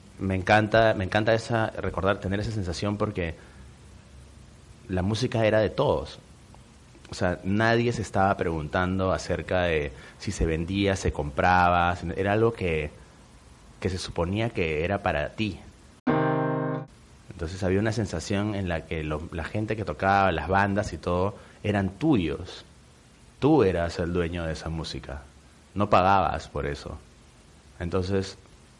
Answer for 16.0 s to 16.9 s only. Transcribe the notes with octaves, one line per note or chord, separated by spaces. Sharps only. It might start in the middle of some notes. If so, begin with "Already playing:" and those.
C3 D#3 C4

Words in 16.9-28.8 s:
Entonces había una sensación en la que lo- la gente que tocaba, las bandas y todo, eran tuyos. Tú eras el dueño de esa música. No pagabas por eso. Entonces,